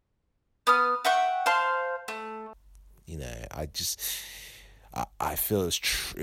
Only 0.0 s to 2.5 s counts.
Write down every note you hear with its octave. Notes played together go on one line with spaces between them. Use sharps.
B3 D#6 F6
E5 F#5 G5 C#6
C5 F5 A5 C6
A3